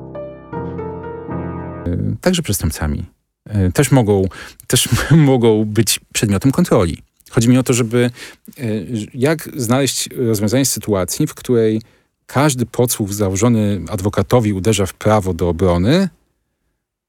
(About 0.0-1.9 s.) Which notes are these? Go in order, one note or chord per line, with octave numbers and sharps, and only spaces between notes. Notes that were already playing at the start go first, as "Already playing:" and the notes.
Already playing: C2 C3 E3
D5
F2 C3 E3 A#4
A4
A#4
F2 C3 E3